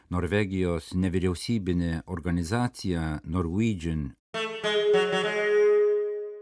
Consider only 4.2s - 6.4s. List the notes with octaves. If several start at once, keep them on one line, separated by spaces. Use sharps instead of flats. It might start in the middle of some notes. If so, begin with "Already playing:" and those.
A3
G#3
F#3
F#3
G#3